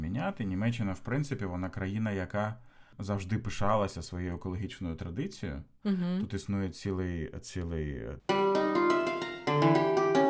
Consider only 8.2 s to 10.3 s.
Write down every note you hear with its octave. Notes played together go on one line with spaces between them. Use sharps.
G3
D#4
F4
E5
F5
A#5
D3
E3
G4
G4
C#4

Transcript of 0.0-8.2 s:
міняти. Німеччина, в принципі, вона країна, яка завжди пишалася своєю екологічною традицією. uh Тут існує цілий цілий е,